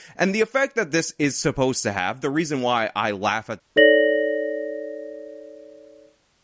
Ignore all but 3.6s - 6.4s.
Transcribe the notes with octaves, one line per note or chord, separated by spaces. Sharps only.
D#4 A4 C#5 D5 A#6 F#7